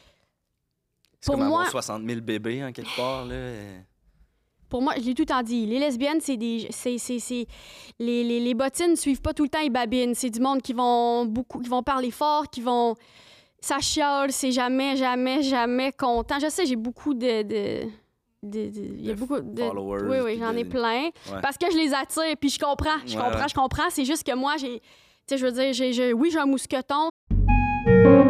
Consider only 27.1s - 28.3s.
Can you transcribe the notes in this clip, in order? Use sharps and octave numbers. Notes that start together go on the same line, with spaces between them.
F#1
B3 G#5
A2 F#3 A#4
C4 C#4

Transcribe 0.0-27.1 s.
C'est Pour avoir moi- 60 000 bébés en quelque part, là. Pour moi, je l'ai tout le temps dit. Les lesbiennes, c'est des. C'est, c'est, c'est- les, les, les bottines ne suivent pas tout le temps les babines. C'est du monde qui vont beaucoup, qui vont parler fort, qui vont. Ça chiale, c'est jamais, jamais, jamais content. Je sais, j'ai beaucoup de. de il y a beaucoup de. followers, Oui, oui, j'en ai plein. Ouais. Parce que je les attire, puis je comprends. Je Ouais, comprends, ouais. je comprends. C'est juste que moi, j'ai. Tu sais, je veux dire, j'ai, j'ai- oui, j'ai un mousqueton.